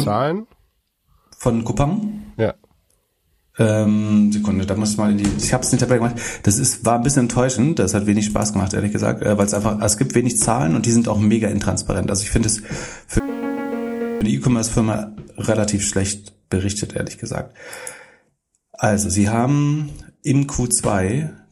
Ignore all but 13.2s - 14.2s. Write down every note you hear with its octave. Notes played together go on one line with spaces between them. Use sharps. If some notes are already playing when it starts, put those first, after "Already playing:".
Already playing: C#4
A#3
C#4
C#4
A#3
A#3
A#3